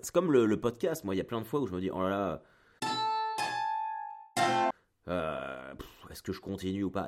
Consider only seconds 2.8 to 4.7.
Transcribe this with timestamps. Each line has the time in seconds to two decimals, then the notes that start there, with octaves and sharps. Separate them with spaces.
2.82 A4
3.38 G#5 A5
4.37 A3 C4 F4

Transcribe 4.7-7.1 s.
euh, est-ce que je continue ou pas?